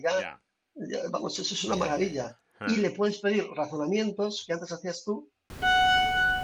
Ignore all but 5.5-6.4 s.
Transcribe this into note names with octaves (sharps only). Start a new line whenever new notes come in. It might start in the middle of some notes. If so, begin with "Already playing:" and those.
F#5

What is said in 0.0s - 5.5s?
ya, Ya. ya, vamos, eso es una maravilla. Ah, Y le puedes pedir razonamientos que antes hacías tú